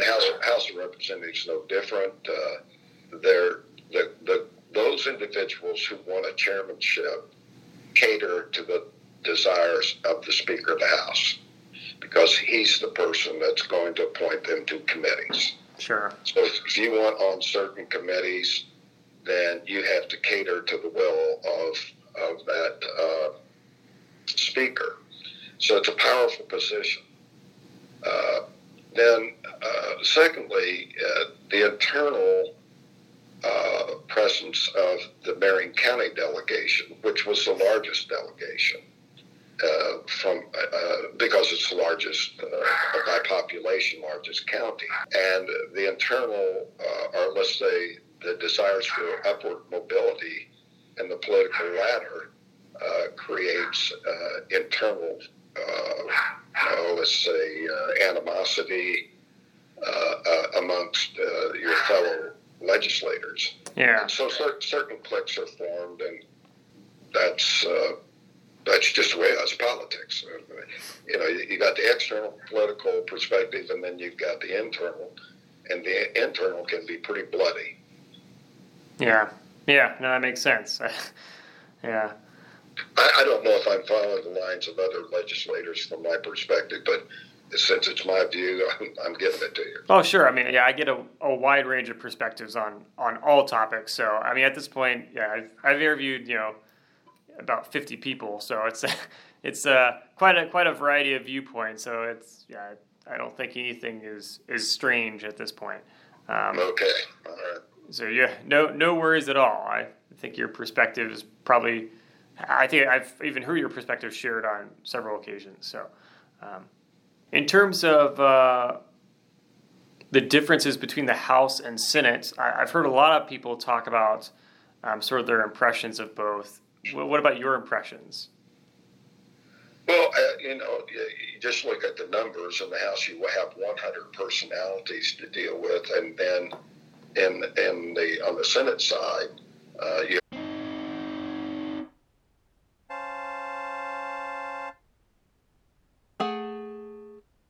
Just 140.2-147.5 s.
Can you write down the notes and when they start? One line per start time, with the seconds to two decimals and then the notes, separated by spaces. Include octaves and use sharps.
140.33 C4 D#4
142.90 C#4 C5 F5 A5
146.20 A3 G#4 F#5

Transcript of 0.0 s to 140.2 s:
House, House of Representatives is no different. Uh, they're, the, the, those individuals who want a chairmanship cater to the desires of the Speaker of the House because he's the person that's going to appoint them to committees. Sure. So if you want on certain committees, then you have to cater to the will of, of that uh, Speaker. So it's a powerful position. Uh, then, uh, secondly, uh, the internal uh, presence of the Marion County delegation, which was the largest delegation uh, from uh, because it's the largest by population, largest county, and the internal, or let's say, the desires for upward mobility in the political ladder creates internal uh, let's say, uh, animosity uh, uh, amongst uh, your fellow legislators. Yeah. And so cer- certain cliques are formed, and that's uh, that's just the way it is politics. You know, you got the external political perspective, and then you've got the internal, and the internal can be pretty bloody. Yeah, yeah, no, that makes sense. yeah. I, I don't know if I'm following the lines of other legislators from my perspective, but since it's my view, I'm, I'm giving it to you. Oh, sure. I mean, yeah, I get a, a wide range of perspectives on on all topics. So, I mean, at this point, yeah, I've, I've interviewed you know about 50 people, so it's it's uh, quite a quite a variety of viewpoints. So it's yeah, I don't think anything is is strange at this point. Um, okay, all right. So yeah, no no worries at all. I think your perspective is probably. I think I've even heard your perspective shared on several occasions. So, um, in terms of uh, the differences between the House and Senate, I, have heard a lot of people talk about um, sort of their impressions of both. What about your impressions? Well, uh, you know, you just look at the numbers in the House. You will have 100 personalities to deal with, and then in in the on the Senate side, uh, you